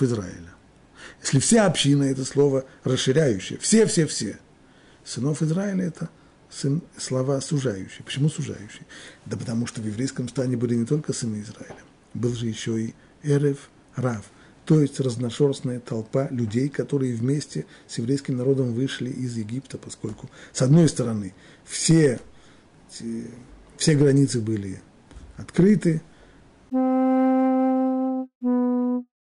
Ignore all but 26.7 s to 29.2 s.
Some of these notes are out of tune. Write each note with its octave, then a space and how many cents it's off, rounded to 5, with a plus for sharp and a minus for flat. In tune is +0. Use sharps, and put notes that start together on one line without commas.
C4 -10
B3 +0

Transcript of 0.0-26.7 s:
Израиля. Если вся община– это слово расширяющее, все-все-все, сынов Израиля– это сын, слова сужающие. Почему сужающие? Да потому что в еврейском стане были не только сыны Израиля, был же еще и Эрев, Рав– то есть разношерстная толпа людей, которые вместе с еврейским народом вышли из Египта, поскольку, с одной стороны, все, все границы были открыты,